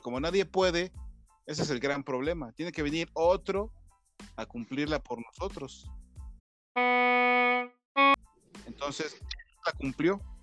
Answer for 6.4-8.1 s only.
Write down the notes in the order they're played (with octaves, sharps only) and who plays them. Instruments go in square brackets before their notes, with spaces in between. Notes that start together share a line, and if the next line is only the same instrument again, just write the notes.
[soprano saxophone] B3
C#4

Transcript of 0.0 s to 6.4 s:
como nadie puede, ese es el gran problema. Tiene que venir otro a cumplirla por nosotros.